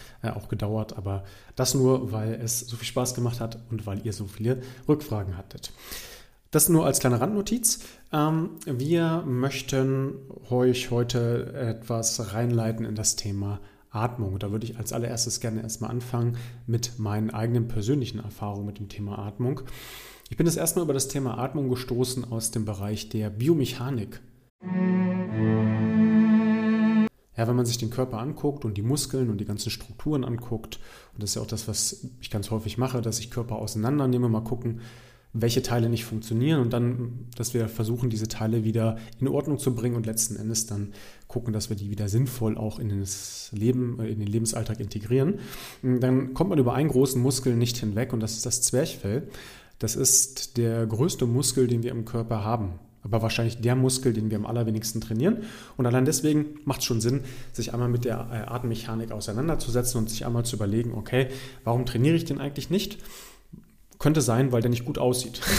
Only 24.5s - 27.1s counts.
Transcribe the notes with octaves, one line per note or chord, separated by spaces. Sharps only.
A2 E3 F#3
F#2 A2 E3 A3
A2 E3
A2 E3